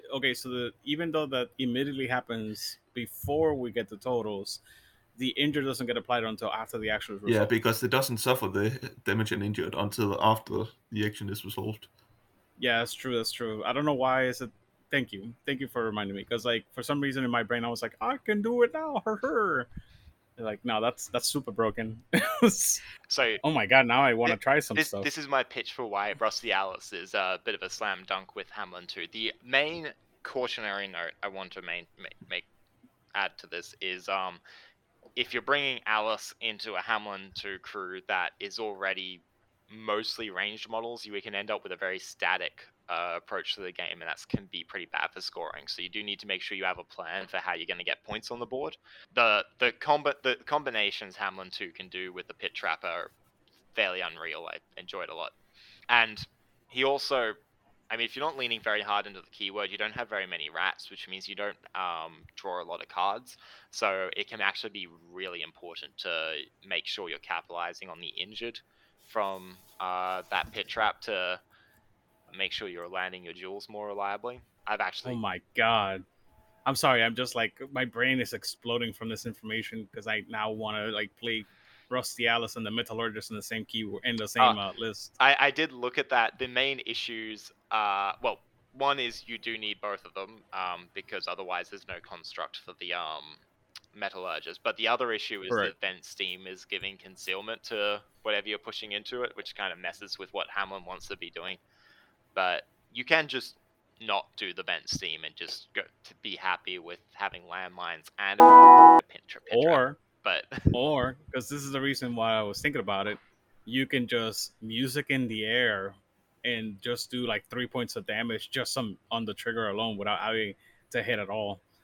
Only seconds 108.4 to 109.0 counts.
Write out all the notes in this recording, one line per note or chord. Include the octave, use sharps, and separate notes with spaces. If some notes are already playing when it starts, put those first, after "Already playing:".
Already playing: E3 B3
B4
F#4
E3